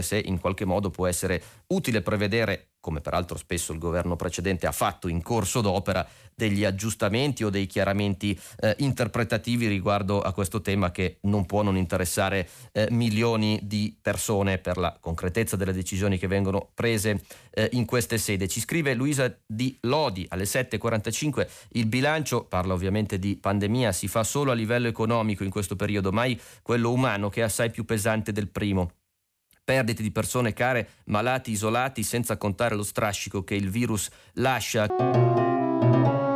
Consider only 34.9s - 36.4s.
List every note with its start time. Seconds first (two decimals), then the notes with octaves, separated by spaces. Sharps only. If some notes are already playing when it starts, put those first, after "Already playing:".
Already playing: F#4
34.99 C3
35.14 B2 F4
35.37 C3
35.60 E4
35.82 B2
35.93 C3
36.05 C#3 C#4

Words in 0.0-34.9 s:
se in qualche modo può essere utile prevedere come peraltro spesso il governo precedente ha fatto in corso d'opera, degli aggiustamenti o dei chiaramenti eh, interpretativi riguardo a questo tema che non può non interessare eh, milioni di persone per la concretezza delle decisioni che vengono prese eh, in queste sede. Ci scrive Luisa Di Lodi alle 7.45, il bilancio, parla ovviamente di pandemia, si fa solo a livello economico in questo periodo, mai quello umano che è assai più pesante del primo perdite di persone care, malati isolati, senza contare lo strascico che il virus lascia a